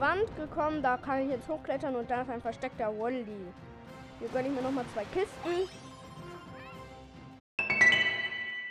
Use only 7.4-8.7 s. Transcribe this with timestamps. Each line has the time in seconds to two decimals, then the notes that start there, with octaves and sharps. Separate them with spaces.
7.59 E7
7.70 C#7
7.81 B6
7.92 F#7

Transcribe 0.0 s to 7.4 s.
Wand gekommen. Da kann ich jetzt hochklettern und da ist ein versteckter Wolli. Hier gönne ich mir nochmal zwei Kisten.